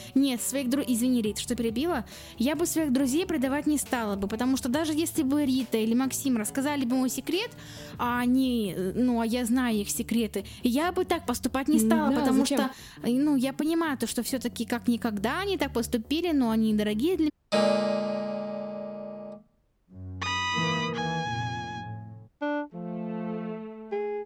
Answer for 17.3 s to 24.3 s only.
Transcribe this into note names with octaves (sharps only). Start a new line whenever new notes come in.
A#2 D3 G#3
F#2
B5 D#6
G#2 E3 A#3
D#2 E3 G#5
F1 A#2
A2
D4
F3 A3
G#4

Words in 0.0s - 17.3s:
Нет, своих друзей... Извини, Рит, что перебила. Я бы своих друзей предавать не стала бы, потому что даже если бы Рита или Максим рассказали бы мой секрет, а они... Ну, а я знаю их секреты, я бы так поступать не стала, Да, потому зачем? что... Ну, я понимаю то, что все-таки как никогда они так поступили, но они дорогие для